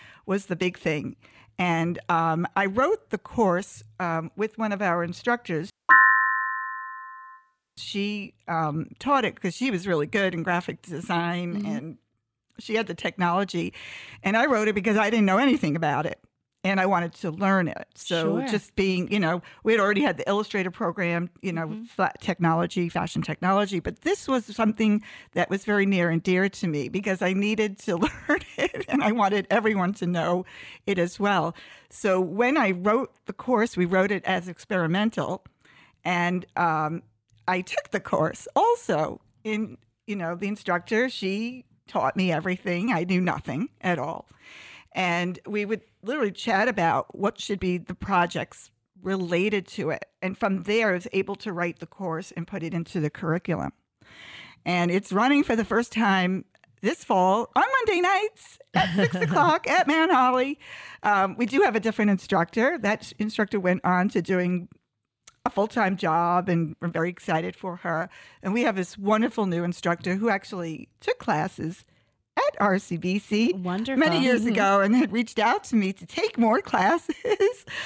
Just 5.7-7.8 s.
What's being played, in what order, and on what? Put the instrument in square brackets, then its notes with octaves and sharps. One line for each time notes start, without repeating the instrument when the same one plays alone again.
[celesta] C6 E6 F#6 G6 A6 A#6